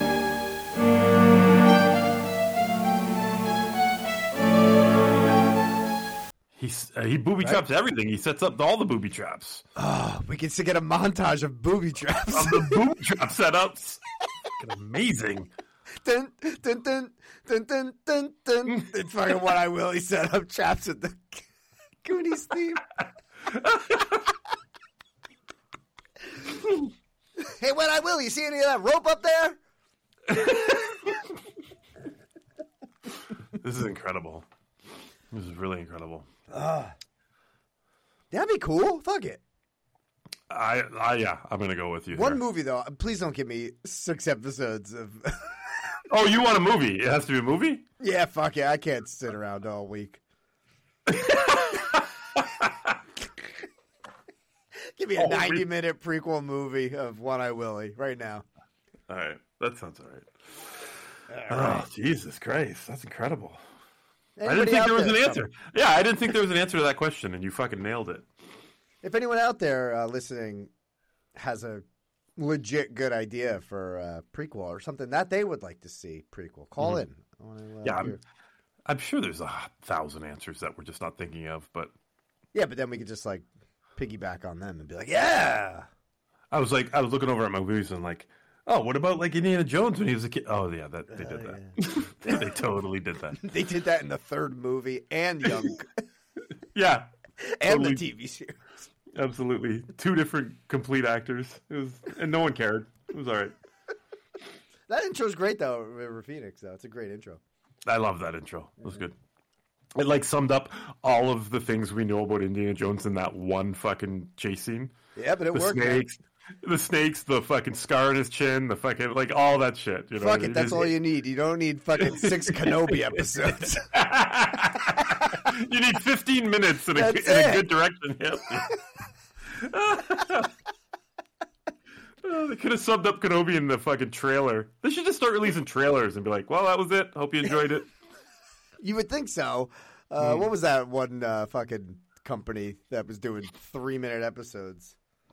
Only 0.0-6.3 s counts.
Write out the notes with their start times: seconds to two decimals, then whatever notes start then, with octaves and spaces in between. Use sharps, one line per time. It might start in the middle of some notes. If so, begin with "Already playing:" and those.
Already playing: D#2 D#3 G3 A#3 D4 G#5
0.73 G#2 D#3 F#3 A#3 D4
1.64 G5
1.94 F5
2.24 E5
2.54 A#2 F#3 A3 F5
2.84 G5
3.14 A5
3.44 G#5
3.74 F#5
4.04 E5
4.34 A2 F3 A3 C#4 D5
5.25 G5
5.55 A5
5.85 G#5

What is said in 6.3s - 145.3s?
He's uh, he booby traps everything. He sets up all the booby traps. Oh, We can still get a montage of booby traps. Of the booby trap setups. Amazing. dun, dun, dun, dun, dun, dun, dun. It's fucking what I will. He set up traps with the Goonies theme. hey, when I will, you see any of that rope up there? This is incredible. This is really incredible. That'd be cool. Fuck it. I, I yeah, I'm gonna go with you. One here. movie though. Please don't give me six episodes of. Oh, you want a movie? It has to be a movie. yeah, fuck it. I can't sit around all week. give me a All ninety-minute prequel movie of One Eye Willie right now. All right, that sounds all right. Oh, Jesus Christ, that's incredible. I didn't think there was an there- answer. Yeah, I didn't think there was an answer to that question, and you fucking nailed it. If anyone out there uh, listening has a legit good idea for a prequel or something that they would like to see prequel, call in. I wanna, uh, Yeah, I'm, I'm sure there's a thousand answers that we're just not thinking of, but yeah, but then we could just like piggyback on them and be like, yeah, I was like, I was looking over at my movies and like, oh, what about like Indiana Jones when he was a kid? Oh yeah, that they did uh, that. they totally did that. they did that in the third movie and Young Yeah, and Totally. the TV series. absolutely. Two different complete actors. It was, and no one cared. It was all right. That intro's great though, River Phoenix. Though it's a great intro. I love that intro. It was good. It like summed up all of the things we know about Indiana Jones in that one fucking chase scene. Yeah, but it the worked. man. The snakes, the fucking scar on his chin, the fucking like all that shit. You know, Fuck it, that's all you need. You don't need fucking six Kenobi episodes. You need 15 minutes in a, in a good direction. Yep. Oh, they could have subbed up Kenobi in the fucking trailer. They should just start releasing trailers and be like, "Well, that was it. Hope you enjoyed it." you would think so. Uh, Hmm. What was that one uh, fucking company that was doing three minute episodes?